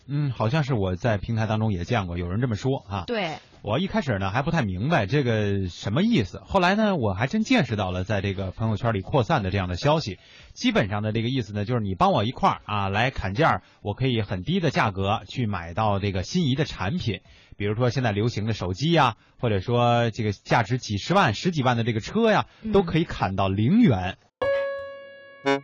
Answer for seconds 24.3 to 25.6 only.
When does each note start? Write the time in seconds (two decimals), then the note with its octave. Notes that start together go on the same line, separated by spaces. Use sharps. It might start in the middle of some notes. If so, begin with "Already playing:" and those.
24.42 C#5
25.46 C#3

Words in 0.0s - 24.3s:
嗯，好像是我在平台当中也见过有人这么说啊。对，我一开始呢还不太明白这个什么意思，后来呢我还真见识到了在这个朋友圈里扩散的这样的消息。基本上的这个意思呢，就是你帮我一块儿啊来砍价，我可以很低的价格去买到这个心仪的产品，比如说现在流行的手机呀，或者说这个价值几十万、十几万的这个车呀，都可以砍到零元。